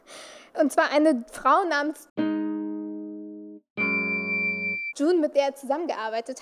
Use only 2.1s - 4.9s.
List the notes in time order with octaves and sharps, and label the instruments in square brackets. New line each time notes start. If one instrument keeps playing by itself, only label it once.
[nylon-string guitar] G#3 D#4
[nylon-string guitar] F#2 G#3 [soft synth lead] D7